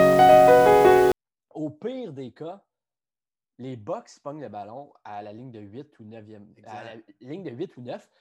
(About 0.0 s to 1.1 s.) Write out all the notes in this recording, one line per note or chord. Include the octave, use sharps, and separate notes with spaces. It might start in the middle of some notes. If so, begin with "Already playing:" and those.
Already playing: C#3 F#3 D#5
F#5
D#5
B4
G#4
F#4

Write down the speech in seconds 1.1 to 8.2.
au pire des cas, les Bucks pognent le ballon à la ligne de 8 ou 9e. À la ligne de 8 ou 9.